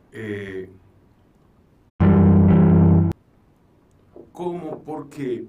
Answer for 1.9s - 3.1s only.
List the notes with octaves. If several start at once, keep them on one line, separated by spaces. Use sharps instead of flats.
F#2 E3 G3
F#2 E3 G3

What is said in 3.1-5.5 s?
¿Cómo? ¿Por qué?